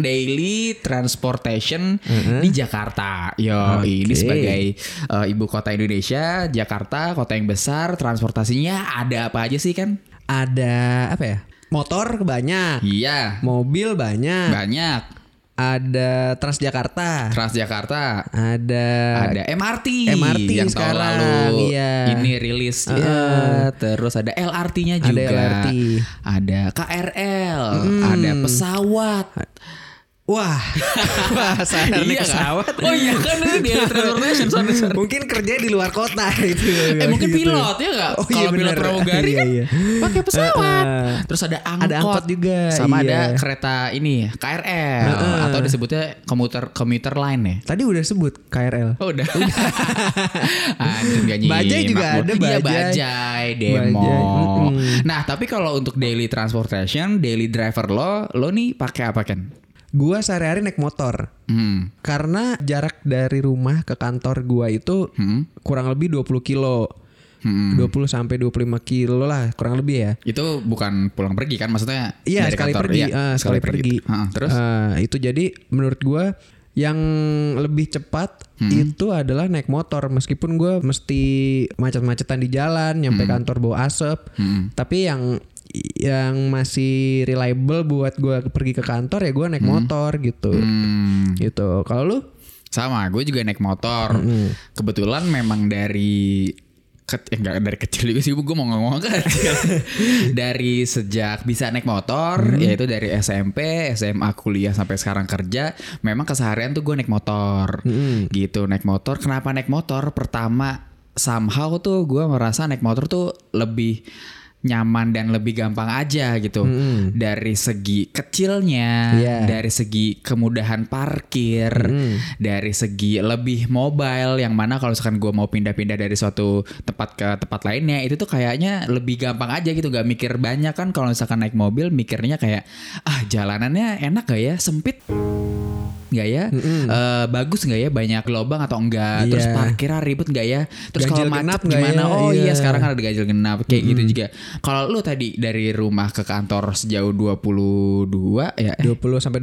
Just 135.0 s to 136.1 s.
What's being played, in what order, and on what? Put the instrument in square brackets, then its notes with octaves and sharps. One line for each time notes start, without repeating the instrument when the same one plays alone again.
[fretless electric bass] E1 G#2 [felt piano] D#3 G#3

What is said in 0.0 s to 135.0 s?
daily transportation di Jakarta. Yo, ini Oke. sebagai uh, ibu kota Indonesia, Jakarta kota yang besar, transportasinya ada apa aja sih kan? Ada apa ya? Motor banyak, Iya, mobil banyak, banyak. Ada Transjakarta, Transjakarta, ada ada MRT, MRT yang sekarang, lalu iya. ini rilis Heeh. ya. Terus ada LRT-nya Ada juga. LRT. Ada KRL, ada pesawat. Wah, wah saya naik Iya kan? pesawat. Oh iya kan ini daily transportation sorry, sorry. Mungkin kerja di luar kota itu. Eh mungkin Gitu. pilot ya nggak? Oh, iya Kalau pilot pramugari Iya, kan iya. pakai pesawat. Heeh. Terus ada angkot. Ada angkot juga, Sama iya. ada kereta ini KRL Heeh. atau disebutnya komuter komuter line ya. Tadi udah sebut KRL. Oh udah. Anjir gak Bajai juga gua. ada, Iya bajai. bajai, demo. Bajai. Nah tapi kalau untuk daily transportation, daily driver lo, lo nih pakai apa kan? Gua sehari-hari naik motor. Hmm. Karena jarak dari rumah ke kantor gua itu Hmm. kurang lebih 20 kilo. Hmm. 20 sampai 25 kilo lah kurang lebih ya. Itu bukan pulang pergi kan maksudnya? Iya dari sekali kantor. pergi, Iya, eh, sekali, pergi. Heeh, terus? Eh, itu jadi menurut gua yang lebih cepat Hmm. itu adalah naik motor meskipun gua mesti macet-macetan di jalan nyampe kantor bawa asap. Hmm. Tapi yang yang masih reliable buat gua pergi ke kantor ya gua naik motor gitu. Hmm. Gitu. Kalau lu? Sama, gue juga naik motor. Kebetulan memang dari ke, eh, enggak dari kecil juga sih gue mau ngomong kecil. dari sejak bisa naik motor, yaitu dari SMP, SMA, kuliah sampai sekarang kerja, memang keseharian tuh gue naik motor. Gitu, naik motor. Kenapa naik motor? Pertama somehow tuh gue merasa naik motor tuh lebih nyaman dan lebih gampang aja gitu. Dari segi kecilnya, Iya. dari segi kemudahan parkir, dari segi lebih mobile yang mana kalau misalkan gue mau pindah-pindah dari suatu tempat ke tempat lainnya itu tuh kayaknya lebih gampang aja gitu. Gak mikir banyak kan kalau misalkan naik mobil mikirnya kayak ah jalanannya enak gak ya? Sempit